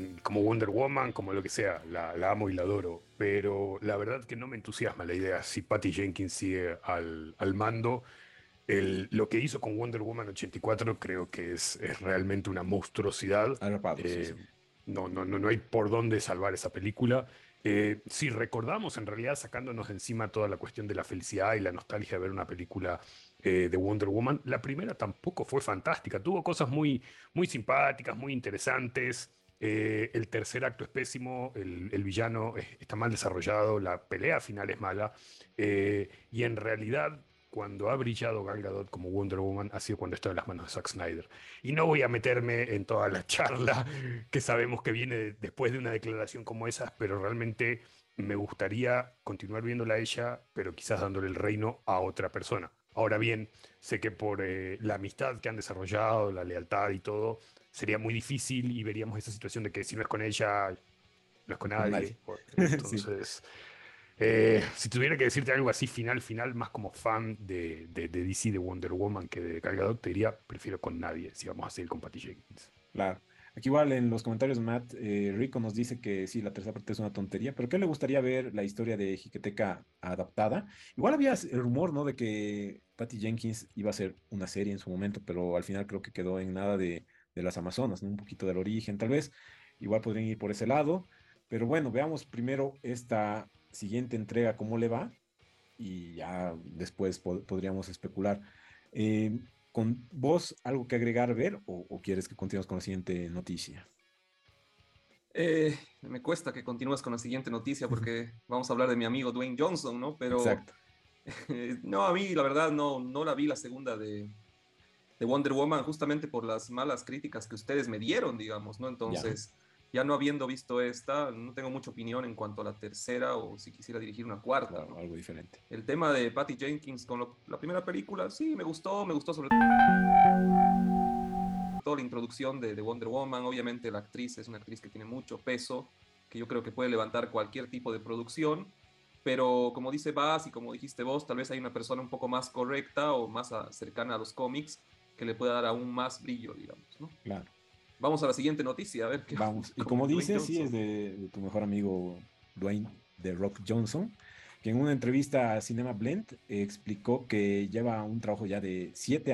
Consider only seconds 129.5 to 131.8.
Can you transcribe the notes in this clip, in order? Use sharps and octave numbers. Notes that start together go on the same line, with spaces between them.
A#3 A5
G5
F#5
G5
F#3
F#3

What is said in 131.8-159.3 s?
todo la introducción de, Wonder Woman. Obviamente la actriz es una actriz que tiene mucho peso, que yo creo que puede levantar cualquier tipo de producción. Pero como dice Bass y como dijiste vos, tal vez hay una persona un poco más correcta o más cercana a los cómics que le pueda dar aún más brillo, digamos, ¿no? Claro. Vamos a la siguiente noticia, a ver qué. Vamos. Y como dices, sí, es de, tu mejor amigo Dwayne de Rock Johnson, que en una entrevista a Cinema Blend explicó que lleva un trabajo ya de siete